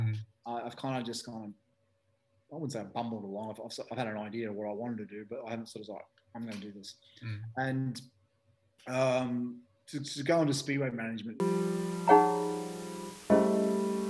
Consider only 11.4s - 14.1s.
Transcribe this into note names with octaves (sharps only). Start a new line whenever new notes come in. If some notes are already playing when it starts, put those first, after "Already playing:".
Already playing: F3 G3
D#4 G#4 C#5 F#5 A#5
G3 A3 C#4 E4 G#4 C5 D#5